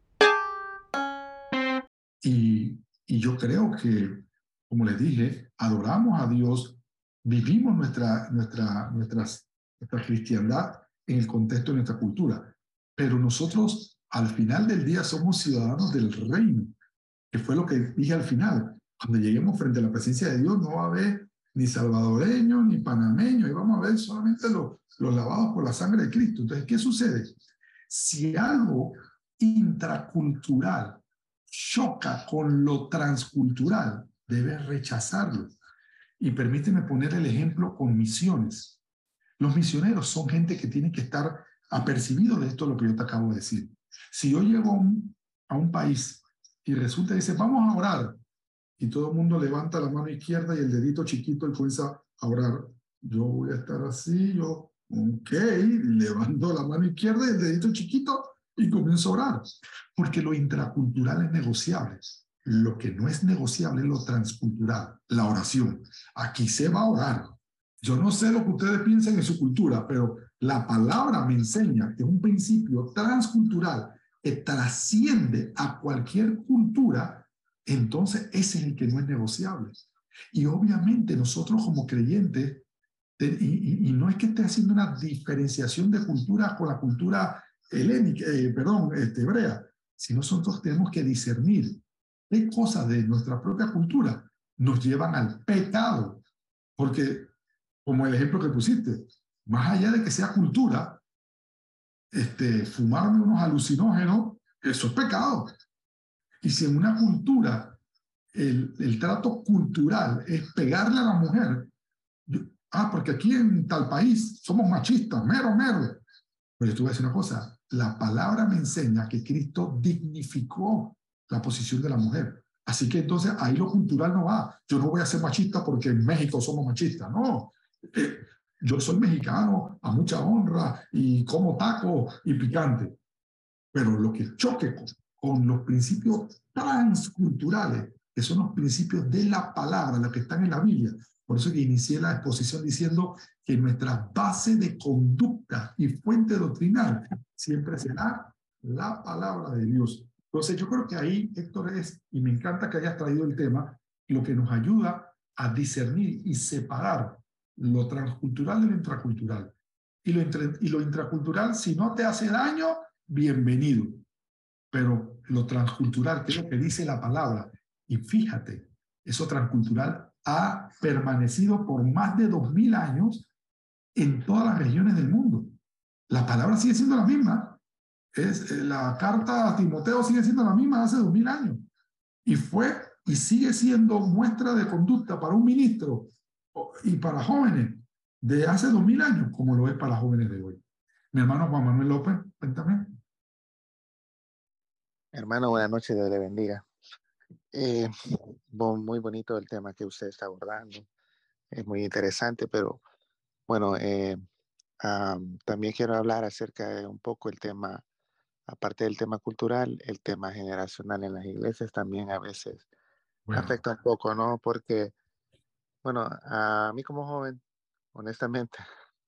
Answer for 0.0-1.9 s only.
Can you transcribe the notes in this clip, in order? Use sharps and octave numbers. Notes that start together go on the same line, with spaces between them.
G4 G#4 G#5 A5
C#4
C4